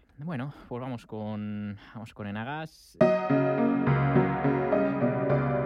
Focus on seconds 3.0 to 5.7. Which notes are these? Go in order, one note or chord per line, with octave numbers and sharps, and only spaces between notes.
F#3 D#5
C#3
A#3
C#2
F#3
C#3
G3 D#5
B2 D5
C#2 D5